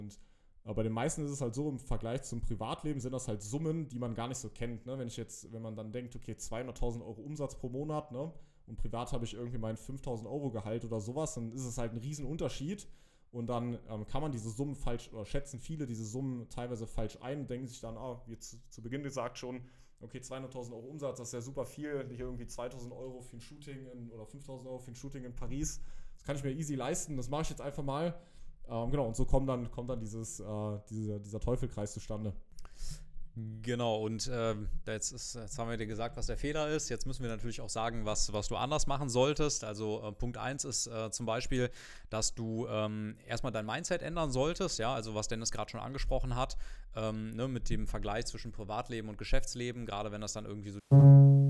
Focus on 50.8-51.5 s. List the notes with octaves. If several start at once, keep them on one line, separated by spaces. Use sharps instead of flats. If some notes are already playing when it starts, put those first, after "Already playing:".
C#3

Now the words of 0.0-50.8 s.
Und aber bei den meisten ist es halt so, im Vergleich zum Privatleben sind das halt Summen, die man gar nicht so kennt. Ne? Wenn ich jetzt, wenn man dann denkt, okay, 200.000 Euro Umsatz pro Monat, ne? Und privat habe ich irgendwie mein 5.000 Euro Gehalt oder sowas, dann ist es halt ein Riesenunterschied. Und dann ähm, kann man diese Summen falsch, oder schätzen viele diese Summen teilweise falsch ein und denken sich dann, ah, wie zu, zu Beginn gesagt schon, okay, 200.000 Euro Umsatz, das ist ja super viel, nicht irgendwie 2.000 Euro für ein Shooting in, oder 5.000 Euro für ein Shooting in Paris. Das kann ich mir easy leisten, das mache ich jetzt einfach mal. Ähm, genau, und so kommt dann, kommt dann dieses, äh, diese, dieser Teufelkreis zustande. Genau, und ähm, jetzt, ist, jetzt haben wir dir gesagt, was der Fehler ist. Jetzt müssen wir natürlich auch sagen, was, was du anders machen solltest. Also äh, Punkt 1 ist äh, zum Beispiel, dass du ähm, erstmal dein Mindset ändern solltest, ja, also was Dennis gerade schon angesprochen hat, ähm, ne, mit dem Vergleich zwischen Privatleben und Geschäftsleben, gerade wenn das dann irgendwie so